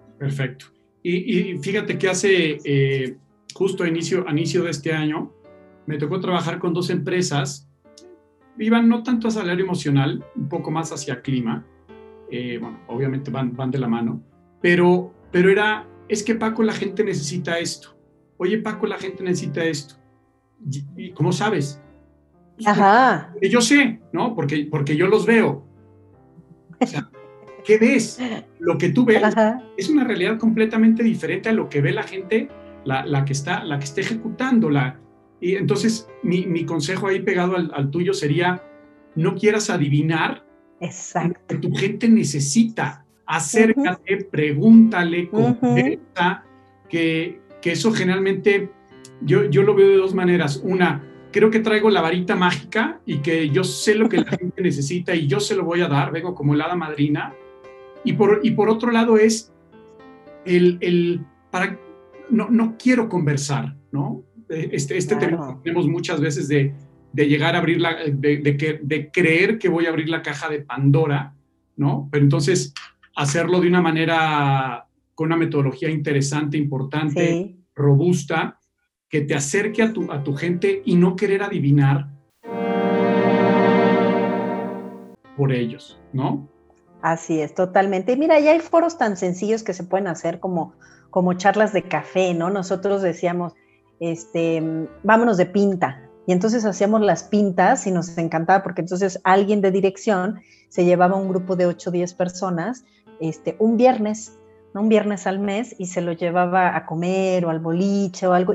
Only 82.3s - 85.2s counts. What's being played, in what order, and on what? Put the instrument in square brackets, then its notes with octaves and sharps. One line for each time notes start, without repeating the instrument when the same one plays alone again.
[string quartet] B2 F#3 G3 A#3 D#4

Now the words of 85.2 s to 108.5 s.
por ellos, ¿no? Así es, totalmente. Y mira, ya hay foros tan sencillos que se pueden hacer como, como charlas de café, ¿no? Nosotros decíamos, este, vámonos de pinta. Y entonces hacíamos las pintas y nos encantaba porque entonces alguien de dirección se llevaba un grupo de 8 o 10 personas este, un viernes, ¿no? un viernes al mes y se lo llevaba a comer o al boliche o algo.